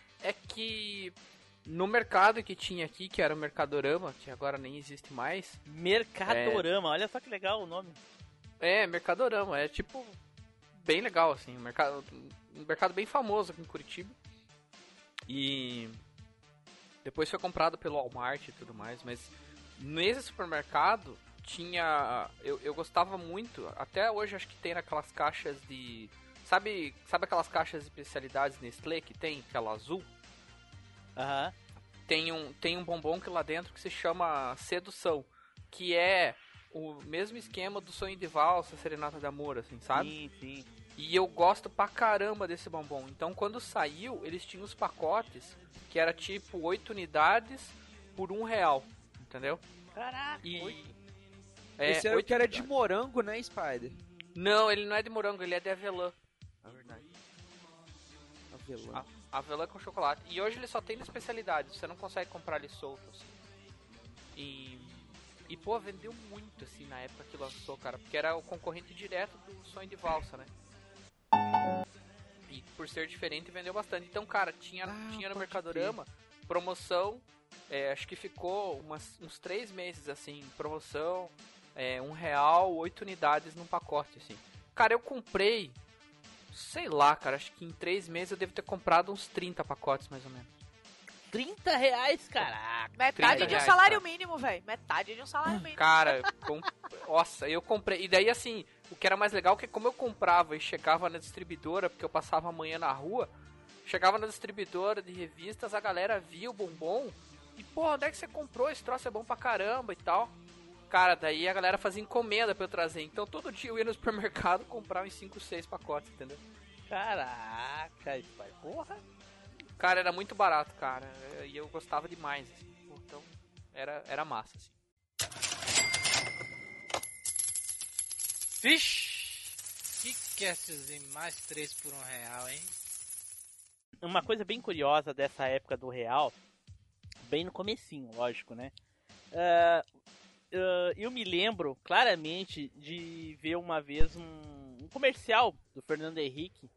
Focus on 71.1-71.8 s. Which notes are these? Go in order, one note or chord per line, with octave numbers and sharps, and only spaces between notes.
G#2 F#5 A5
F#5 A5
F#3 C#4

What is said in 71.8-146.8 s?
E por ser diferente, vendeu bastante. Então, cara, tinha, Ah, tinha no Mercadorama promoção. é, acho que ficou umas, uns três meses, assim, promoção. É, um real, oito unidades num pacote, assim. Cara, eu comprei sei lá, cara, acho que em três meses eu devo ter comprado uns 30 pacotes, mais ou menos. 30 reais, caraca. Metade 30 de um reais, salário cara. mínimo, velho. Metade de um salário mínimo. Cara, eu com- nossa, eu comprei. E daí, assim, o que era mais legal é que como eu comprava e chegava na distribuidora, porque eu passava amanhã na rua, chegava na distribuidora de revistas, a galera via o bombom e, pô, onde é que você comprou? Esse troço é bom pra caramba e tal. Cara, daí a galera fazia encomenda pra eu trazer. Então todo dia eu ia no supermercado comprar uns 5, 6 pacotes, entendeu? Caraca, pai. Porra. Cara, era muito barato, cara. E eu gostava demais, assim. Então, era, era massa, assim. Vixe! Que castzinho mais 3 por um real, hein? Uma coisa bem curiosa dessa época do Real, bem no comecinho, lógico, né? Ah, ah, eu me lembro claramente de ver uma vez um, um comercial do Fernando Henrique,